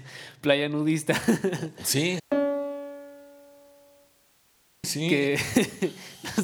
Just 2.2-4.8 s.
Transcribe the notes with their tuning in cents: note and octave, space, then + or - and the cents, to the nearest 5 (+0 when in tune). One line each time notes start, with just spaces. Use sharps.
C#4 +45